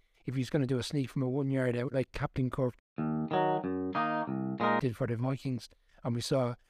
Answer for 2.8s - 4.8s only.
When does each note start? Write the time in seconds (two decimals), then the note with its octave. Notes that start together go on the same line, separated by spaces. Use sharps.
2.98 D#2
3.31 D#3 F#3
3.64 F#2
3.95 D#3 A#3 D#4
4.27 C2
4.60 A#2 G#3 D#4 A#4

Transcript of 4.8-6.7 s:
did for the Vikings and we saw